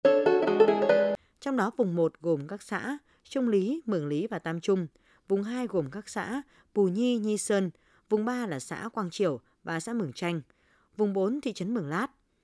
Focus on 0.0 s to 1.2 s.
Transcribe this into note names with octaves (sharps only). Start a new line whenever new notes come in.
D4 A4 C#5
F#4 A4
E4
G#3 F#4
A4
E4 G#4
C#5
G#3 B4 D5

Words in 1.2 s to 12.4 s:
Trong đó vùng 1 gồm các xã Trung Lý, Mường Lý và Tam Trung, vùng 2 gồm các xã Pù Nhi, Nhi Sơn, vùng 3 là xã Quang Triểu và xã Mường Chanh; vùng 4 thị trấn Mường Lát.